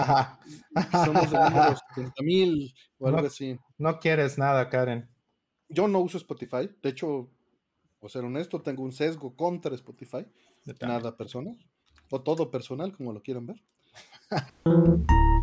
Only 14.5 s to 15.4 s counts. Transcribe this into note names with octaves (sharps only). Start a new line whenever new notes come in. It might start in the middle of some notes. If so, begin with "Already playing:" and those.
E3 F3
D2
D1 E4 A#5